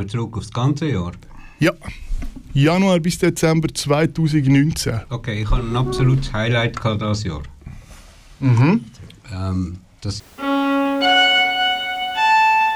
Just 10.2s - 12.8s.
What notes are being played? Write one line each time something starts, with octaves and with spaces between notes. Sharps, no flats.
C#4
F#5
F#5
A5